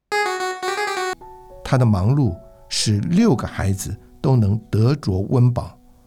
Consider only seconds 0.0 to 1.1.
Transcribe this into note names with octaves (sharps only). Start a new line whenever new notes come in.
G#4
F#4
F#4
F#4
G4
G#4
G4
F#4